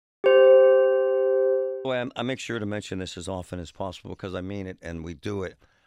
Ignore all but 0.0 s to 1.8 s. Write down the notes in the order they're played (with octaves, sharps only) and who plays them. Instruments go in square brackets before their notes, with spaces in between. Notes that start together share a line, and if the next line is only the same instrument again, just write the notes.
[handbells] G4 C5